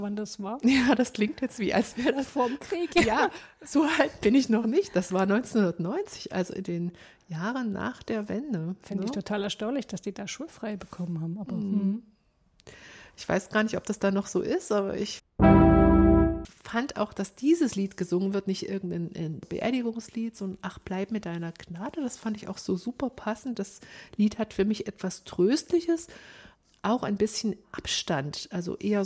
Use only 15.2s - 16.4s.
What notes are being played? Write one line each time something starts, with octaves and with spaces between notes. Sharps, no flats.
A1 D#2 G3 E4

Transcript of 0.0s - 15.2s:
wann das war. Ja, das klingt jetzt wie, als wäre das Vorm Krieg. ja, so alt bin ich noch nicht. Das war 1990, also in den Jahren nach der Wende. Finde ich ne? total erstaunlich, dass die da schulfrei bekommen haben. Aber hm. Ich weiß gar nicht, ob das da noch so ist, aber ich